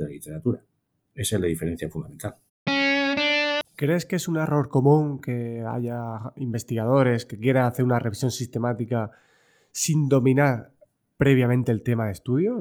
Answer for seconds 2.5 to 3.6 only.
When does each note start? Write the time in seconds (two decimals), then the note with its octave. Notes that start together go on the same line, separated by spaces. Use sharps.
2.68 C#4
3.17 D4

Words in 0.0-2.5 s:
de la literatura. Esa es la diferencia fundamental.